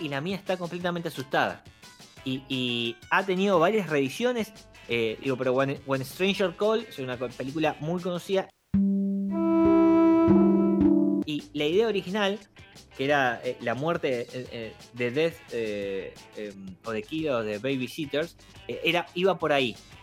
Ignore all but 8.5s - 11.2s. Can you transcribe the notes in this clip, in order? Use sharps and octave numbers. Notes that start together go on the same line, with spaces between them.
G3
E4
G4
G3 D#4 F4
D4 E4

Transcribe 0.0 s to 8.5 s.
Y la mía está completamente asustada. Y, y ha tenido varias reediciones. Eh, digo, pero When, Stranger Call es una película muy conocida.